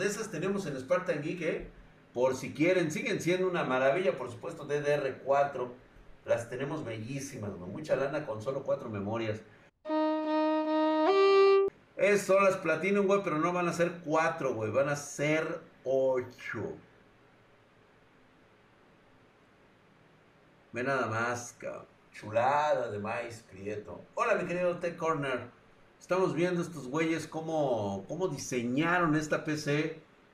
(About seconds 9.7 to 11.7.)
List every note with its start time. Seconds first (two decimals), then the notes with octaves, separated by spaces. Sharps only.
9.86 D#4
10.27 D#4
10.67 D#4
11.07 G4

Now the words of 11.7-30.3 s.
Es, son las Platinum, güey, pero no van a ser cuatro, güey. Van a ser ocho. Ve nada más, cabrón. Chulada de maíz prieto. Hola, mi querido Tech Corner. Estamos viendo estos güeyes cómo, cómo diseñaron esta PC